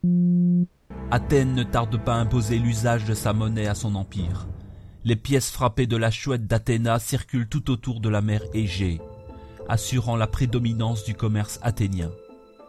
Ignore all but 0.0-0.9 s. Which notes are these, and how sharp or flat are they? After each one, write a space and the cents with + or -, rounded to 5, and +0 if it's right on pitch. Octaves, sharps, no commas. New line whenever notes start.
F3 +15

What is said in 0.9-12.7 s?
Athènes ne tarde pas à imposer l'usage de sa monnaie à son empire. Les pièces frappées de la chouette d'Athéna circulent tout autour de la mer Égée, assurant la prédominance du commerce athénien.